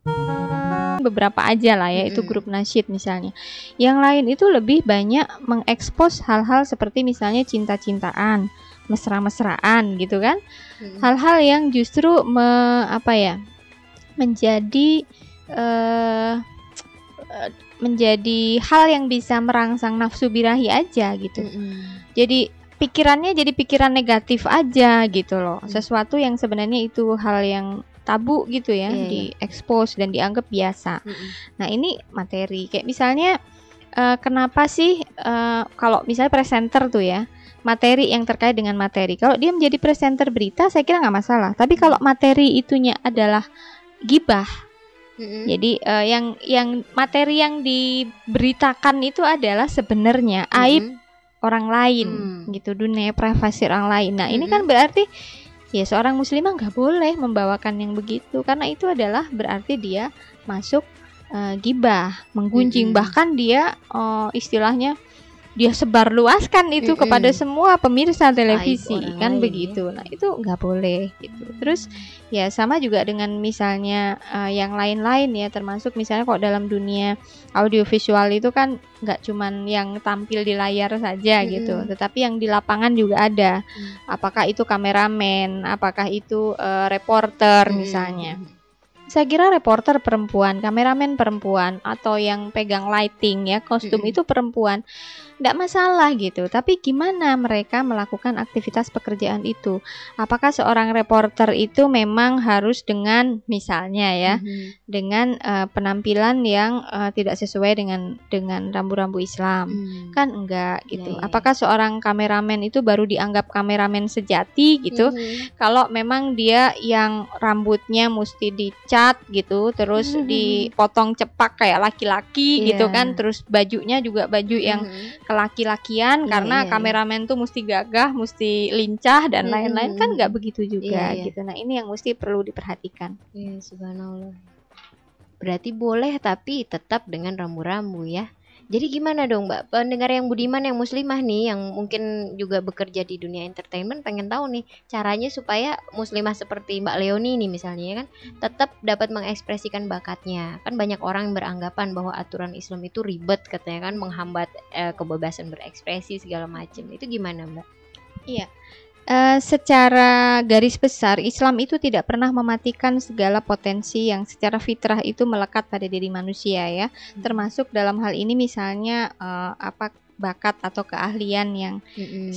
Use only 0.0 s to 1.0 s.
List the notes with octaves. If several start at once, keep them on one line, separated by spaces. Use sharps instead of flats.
D#3 A#4
C#3
D#3 C#4
F3
D#3 C#4
F3
F#4
F#3